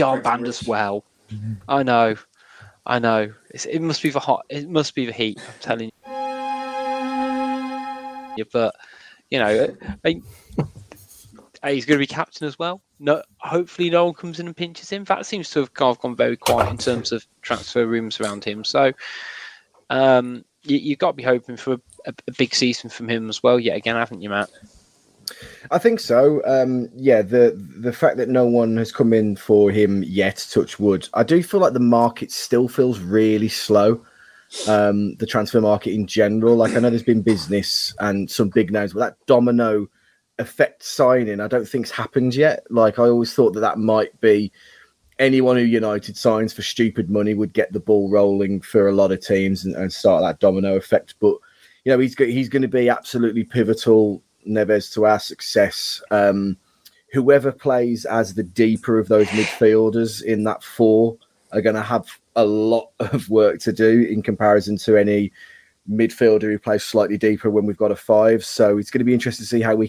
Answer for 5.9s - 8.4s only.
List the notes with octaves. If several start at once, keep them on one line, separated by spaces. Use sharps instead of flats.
C4 G#5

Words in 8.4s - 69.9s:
you, but you know, I, he's going to be captain as well. No, hopefully no one comes in and pinches him. That seems to have kind of gone very quiet in terms of transfer rooms around him. So, um, you, have got to be hoping for a, a, a, big season from him as well. Yet again, haven't you, Matt? I think so. Um, yeah, the the fact that no one has come in for him yet, touch wood. I do feel like the market still feels really slow. Um, the transfer market in general. Like I know there's been business and some big names, but that domino effect signing, I don't think's happened yet. Like I always thought that that might be anyone who United signs for stupid money would get the ball rolling for a lot of teams and, and start that domino effect. But you know, he's he's going to be absolutely pivotal, Neves, to our success. Um, whoever plays as the deeper of those midfielders in that four are going to have a lot of work to do in comparison to any midfielder who plays slightly deeper when we've got a five. So it's going to be interesting to see how we